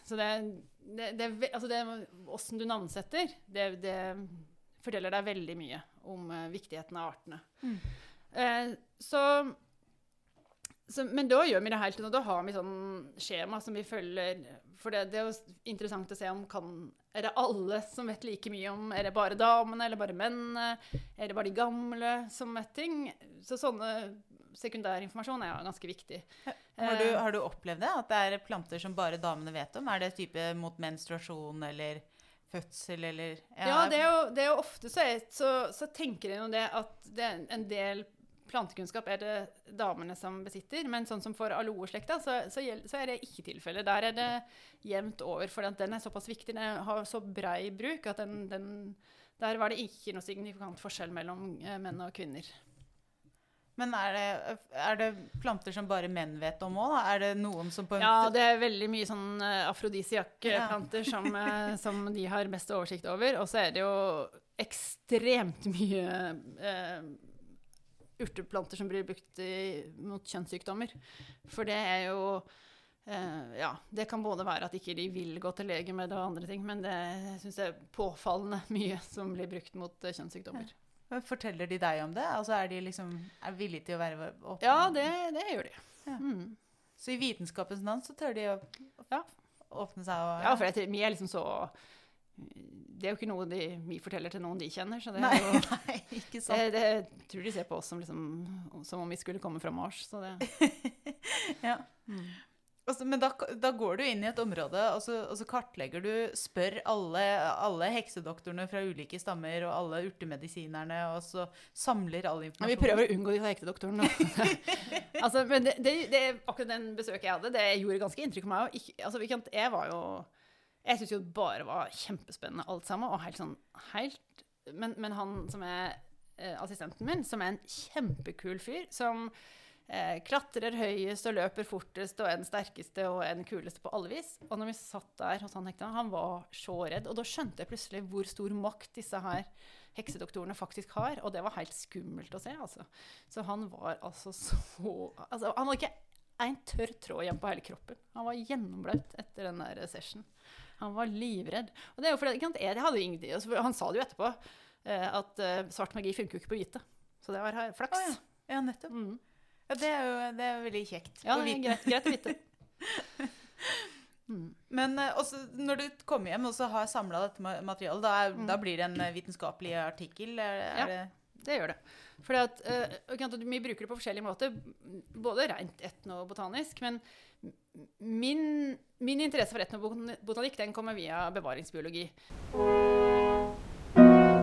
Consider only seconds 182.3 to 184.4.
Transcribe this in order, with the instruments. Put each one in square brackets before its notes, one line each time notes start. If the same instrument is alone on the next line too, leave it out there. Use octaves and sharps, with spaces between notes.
[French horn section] G#3 B3 G#4
[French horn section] A#2 F#4 [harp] F3 B3 D#5